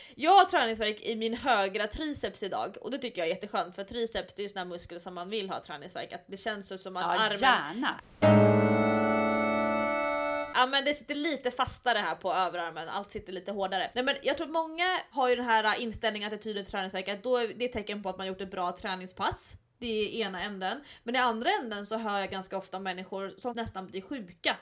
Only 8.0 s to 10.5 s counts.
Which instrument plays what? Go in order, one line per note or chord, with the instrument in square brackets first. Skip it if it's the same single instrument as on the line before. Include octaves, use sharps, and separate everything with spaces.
[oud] A2 G#3 D#4 [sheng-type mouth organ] D4 E5 F#5